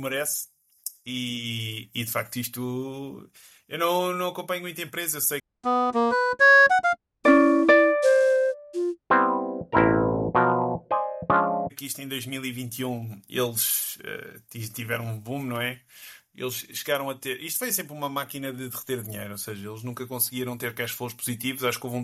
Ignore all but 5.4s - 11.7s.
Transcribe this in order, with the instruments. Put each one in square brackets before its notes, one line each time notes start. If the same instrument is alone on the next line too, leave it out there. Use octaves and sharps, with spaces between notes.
[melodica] B3
A#3
B4
C#5
F#5
F5
[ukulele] C#4 D5 [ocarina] E4
[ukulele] D5
[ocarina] C5
F4
[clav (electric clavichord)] G3 B3 C4 E4
A1 B2 C4 E4 A#4 A#5
B2 F3 F#3 A#4
C5 D5 D#5 G#5
F3 G#3 C#4 D4 F4